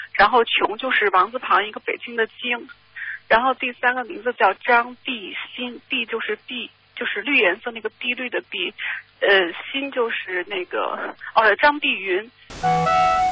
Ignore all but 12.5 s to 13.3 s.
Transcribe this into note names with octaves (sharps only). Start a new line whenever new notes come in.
E3 F#5
E5 F#5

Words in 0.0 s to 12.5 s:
然后琼就是王字旁一个北京的京，然后第三个名字叫张碧新，碧就是碧。就是绿颜色那个碧绿的碧，呃，新就是那个哦，张碧云，